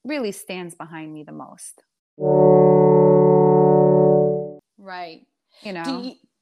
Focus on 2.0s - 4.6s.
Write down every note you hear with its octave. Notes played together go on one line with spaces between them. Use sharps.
D3 F#3